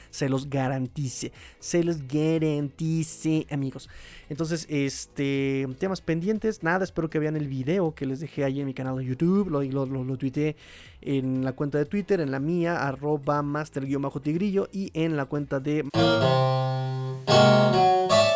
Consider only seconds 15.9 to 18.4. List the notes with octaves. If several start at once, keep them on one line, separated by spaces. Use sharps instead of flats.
A2 A#3
C3
C3 G#3 A#3 F#4 C#6
F#3
C#5 D5 E5 G#5 A5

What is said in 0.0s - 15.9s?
Se los garantice. Se los garantice, amigos. Entonces, este, temas pendientes, nada, espero que vean el video que les dejé ahí en mi canal de YouTube. Lo, lo, lo, tuiteé en la cuenta de Twitter, en la mía, arroba master-tigrillo y en la cuenta de